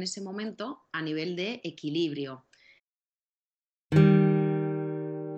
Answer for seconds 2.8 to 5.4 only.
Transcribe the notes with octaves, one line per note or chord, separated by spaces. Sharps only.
D#3 G3